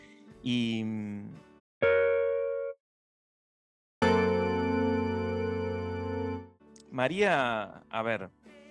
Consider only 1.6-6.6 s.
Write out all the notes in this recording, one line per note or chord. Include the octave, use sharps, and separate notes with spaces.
A#4 C#5
F#2 A#3 C4 A4 F#6 D7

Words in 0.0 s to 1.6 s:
Y mm,